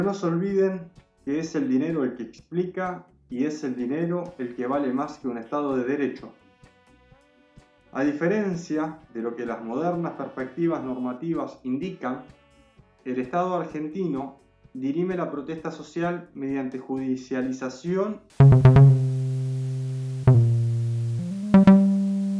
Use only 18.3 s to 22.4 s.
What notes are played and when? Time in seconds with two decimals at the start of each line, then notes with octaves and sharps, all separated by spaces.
18.40 C#3
18.52 C3
18.65 C3
18.76 C#3
18.89 C3
20.27 C3
20.34 A#2
21.19 F3
21.31 G3
21.43 G#3
21.54 G3
21.67 G3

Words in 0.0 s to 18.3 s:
no se olviden que es el dinero el que explica y es el dinero el que vale más que un Estado de Derecho. A diferencia de lo que las modernas perspectivas normativas indican, el Estado argentino dirime la protesta social mediante judicialización